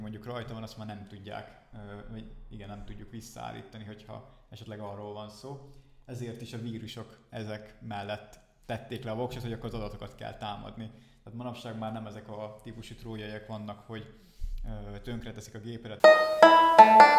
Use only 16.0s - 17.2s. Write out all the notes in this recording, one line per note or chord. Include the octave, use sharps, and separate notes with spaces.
D#5
E4
A3
D4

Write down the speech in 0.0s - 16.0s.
mondjuk rajta van, azt már nem tudják, vagy igen, nem tudjuk visszaállítani, hogyha esetleg arról van szó. Ezért is a vírusok ezek mellett tették le a voksot, hogy akkor az adatokat kell támadni. Tehát manapság már nem ezek a típusú trójaiak vannak, hogy tönkreteszik a gépedet,